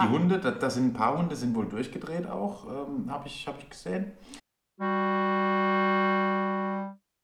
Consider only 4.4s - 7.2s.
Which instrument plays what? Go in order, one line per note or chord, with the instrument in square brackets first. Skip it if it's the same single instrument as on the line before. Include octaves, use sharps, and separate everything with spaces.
[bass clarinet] G3 [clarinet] F#4